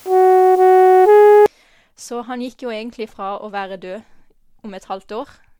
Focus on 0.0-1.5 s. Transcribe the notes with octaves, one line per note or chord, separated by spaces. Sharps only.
F#4
F#4
G#4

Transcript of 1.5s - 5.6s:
Så han gikk jo egentlig fra å være død om et halvt år